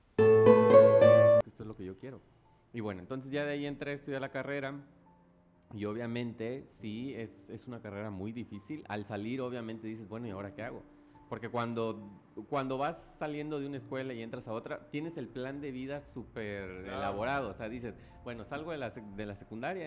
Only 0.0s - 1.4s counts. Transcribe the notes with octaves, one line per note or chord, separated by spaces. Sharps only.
A2 A4
A3 B4
C5
A2 C#5
A2 D5